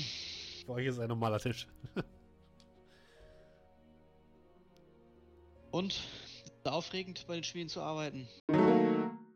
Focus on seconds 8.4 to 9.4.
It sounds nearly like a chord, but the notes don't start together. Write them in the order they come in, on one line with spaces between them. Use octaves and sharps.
D#3 F#3 A3 F#4 A#3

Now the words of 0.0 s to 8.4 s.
Für euch ist ein normaler Tisch. Und? Aufregend, bei den Spielen zu arbeiten?